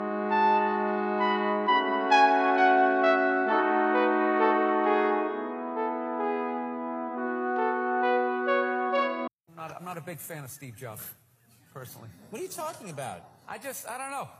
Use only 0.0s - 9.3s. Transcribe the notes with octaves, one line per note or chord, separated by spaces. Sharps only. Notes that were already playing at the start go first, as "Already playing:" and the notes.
Already playing: G#3 D#4 F#4
A5
B5
A3 C#4 F#4 B5
G#5
F#5
E5
A3 D#4 F#4 A4
B4
A4
G#4
B3 E4
A4
G#4
B3 F#4
A4
B4
C#5
B3 E4 C#5